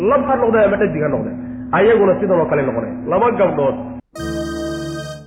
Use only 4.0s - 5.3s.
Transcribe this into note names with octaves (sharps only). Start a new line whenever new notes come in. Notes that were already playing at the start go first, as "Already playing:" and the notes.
D2 D3 E3 E4 D#5 G6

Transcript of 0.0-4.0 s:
Lab ha noqdeen ama dhadig ha noqdeen ayaguna sidan oo kale noqonaya laba gabdhood